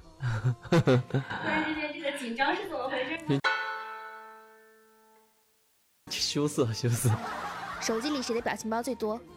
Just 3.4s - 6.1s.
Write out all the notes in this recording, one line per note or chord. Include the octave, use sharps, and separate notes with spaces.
A3 E6 F#6